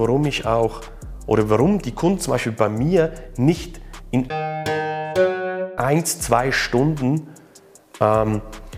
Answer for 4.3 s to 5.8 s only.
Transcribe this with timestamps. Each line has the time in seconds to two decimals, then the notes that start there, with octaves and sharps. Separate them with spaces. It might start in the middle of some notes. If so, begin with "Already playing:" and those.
Already playing: D#3
4.66 D#3
5.16 F#3